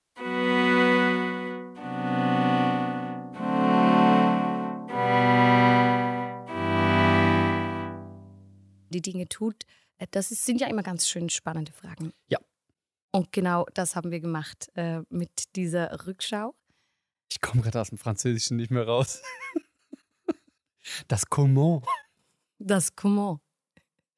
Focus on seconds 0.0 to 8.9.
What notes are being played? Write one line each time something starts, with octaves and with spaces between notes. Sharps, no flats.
F#3 B3 F#4 B4
C3 F#3 B3 D4 F#4
D3 F#3 A3 C4 F#4
B2 G3 B3
G2 E3 B3 E4 G4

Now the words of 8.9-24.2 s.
die Dinge tut, äh, das ist, sind ja immer ganz schön spannende Fragen. Ja. Und genau das haben wir gemacht äh, mit dieser Rückschau. Ich komme gerade aus dem Französischen nicht mehr raus. Das Comment. Das Comment.